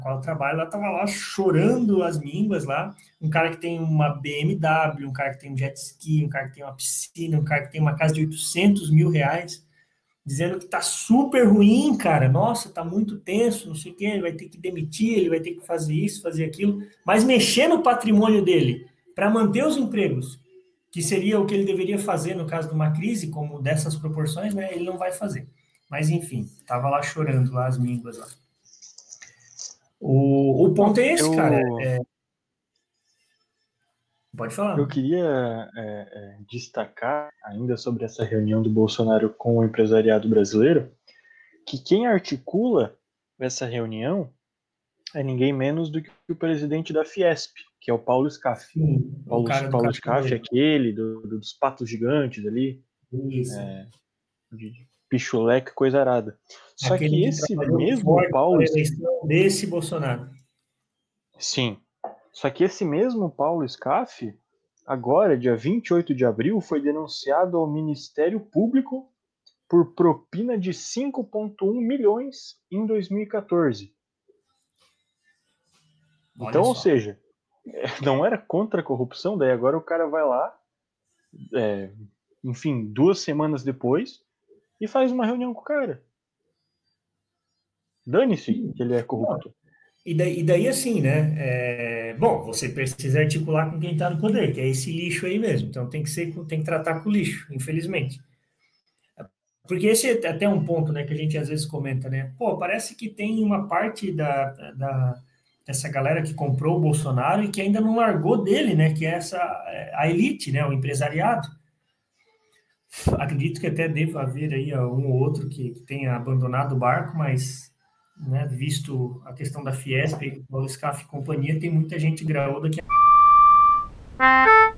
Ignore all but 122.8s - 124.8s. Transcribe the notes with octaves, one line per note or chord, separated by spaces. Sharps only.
D6
C4
A4